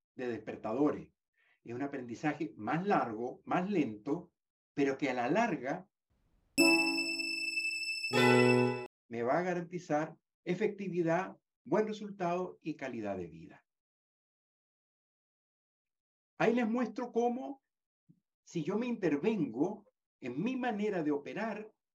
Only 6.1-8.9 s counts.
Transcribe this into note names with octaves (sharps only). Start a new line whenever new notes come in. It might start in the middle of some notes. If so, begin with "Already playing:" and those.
C#4 E4 E7
B2 G#4 A4 B4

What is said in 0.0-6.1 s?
de despertadores. Es un aprendizaje más largo, más lento, pero que a la larga